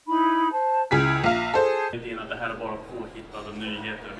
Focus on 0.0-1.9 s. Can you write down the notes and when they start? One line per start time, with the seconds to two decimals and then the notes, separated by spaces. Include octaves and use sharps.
0.07 D#4 E4 B5
0.51 C5 A5
0.91 C#2 E4 G#4 G5 F6 B6
1.24 A#1 E5 F5 A#5
1.54 G#4 A4 C5